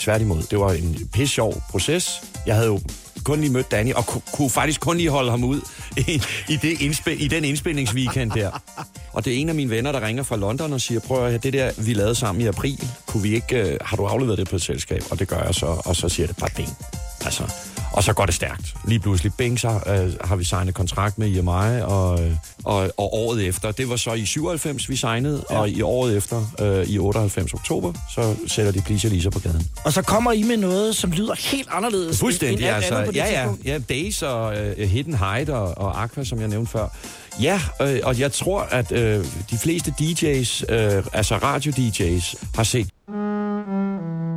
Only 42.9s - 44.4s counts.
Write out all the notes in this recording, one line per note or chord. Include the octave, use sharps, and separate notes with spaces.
G#3
G3
E3